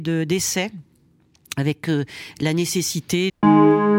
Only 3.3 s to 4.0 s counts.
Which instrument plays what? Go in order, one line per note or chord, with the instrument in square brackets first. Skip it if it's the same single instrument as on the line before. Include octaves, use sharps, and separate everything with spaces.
[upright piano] D#3 [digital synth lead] G#3